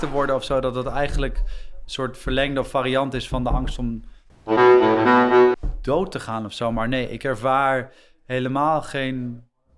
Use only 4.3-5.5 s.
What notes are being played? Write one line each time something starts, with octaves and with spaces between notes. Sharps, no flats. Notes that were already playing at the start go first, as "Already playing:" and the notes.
A2
B2
A2
A2
B2
B2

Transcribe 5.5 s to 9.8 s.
dood te gaan of zo. Maar nee, ik ervaar helemaal geen